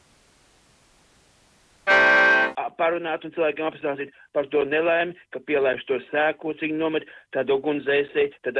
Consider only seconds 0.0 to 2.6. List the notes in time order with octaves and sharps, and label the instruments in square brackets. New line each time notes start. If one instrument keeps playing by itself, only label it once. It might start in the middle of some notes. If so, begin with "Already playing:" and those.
[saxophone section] A2 C3 G3 [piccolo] G6